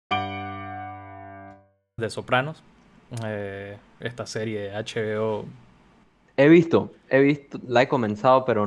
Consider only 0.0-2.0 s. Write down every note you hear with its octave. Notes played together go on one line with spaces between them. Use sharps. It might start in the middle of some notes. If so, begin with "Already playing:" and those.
G2 F#5 D6 D7 G7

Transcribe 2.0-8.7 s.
de Sopranos. Esta serie de HBO. He visto, he visto, la he comenzado, pero